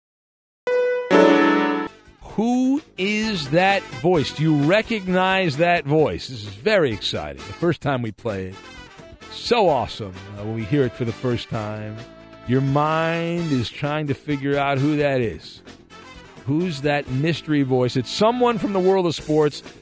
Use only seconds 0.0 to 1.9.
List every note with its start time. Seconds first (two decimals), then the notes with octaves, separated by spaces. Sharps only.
0.67 B4
1.11 F#3 G#3 D4 E4 A4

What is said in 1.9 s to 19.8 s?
Who is that voice? Do you recognize that voice? This is very exciting. The first time we play it, so awesome uh, when we hear it for the first time. Your mind is trying to figure out who that is. Who's that mystery voice? It's someone from the world of sports.